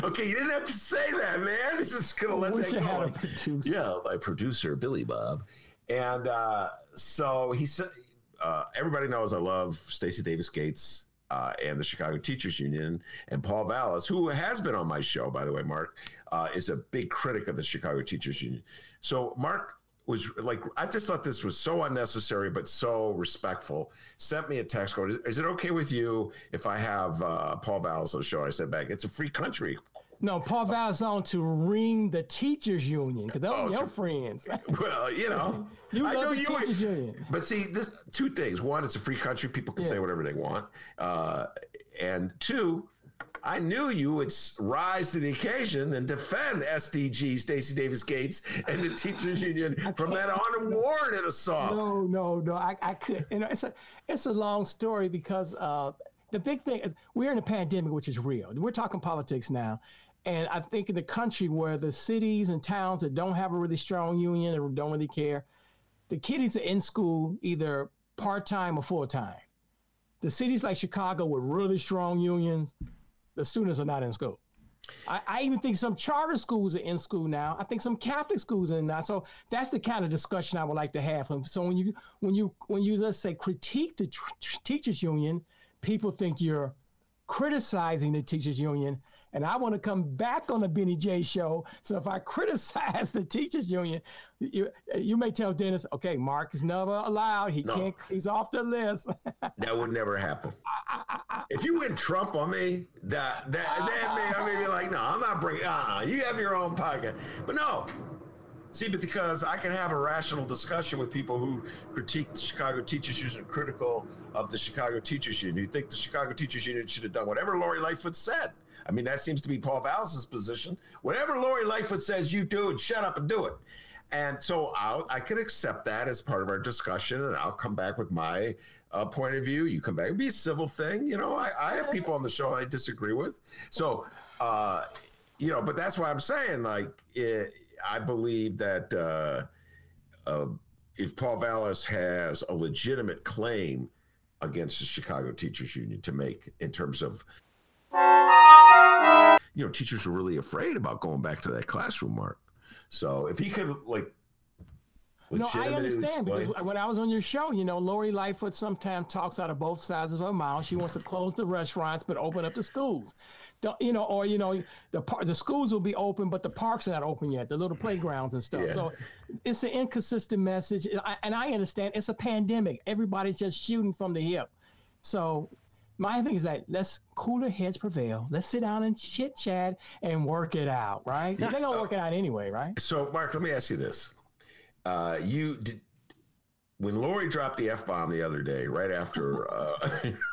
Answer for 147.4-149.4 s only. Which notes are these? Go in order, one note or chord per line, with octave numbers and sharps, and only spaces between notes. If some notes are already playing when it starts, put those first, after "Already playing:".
C#4 F#4 C5 A5
A#5 D#6
F#4 F5
G#3 D#4 E4 E5 G5 B5